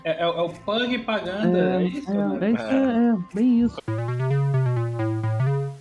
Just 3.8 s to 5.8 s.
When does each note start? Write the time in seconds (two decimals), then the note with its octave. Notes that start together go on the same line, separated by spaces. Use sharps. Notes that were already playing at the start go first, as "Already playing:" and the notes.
3.88 A2
3.98 A#2
4.08 B2
4.20 C3
4.31 C#3
4.54 C3
4.66 B2
4.76 A#2
4.99 A2
5.23 A2
5.40 C3
5.47 C#3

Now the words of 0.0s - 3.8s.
É, é o- é o Pug pagando, é, É, isso, é, né? é, isso, é, é, bem isso.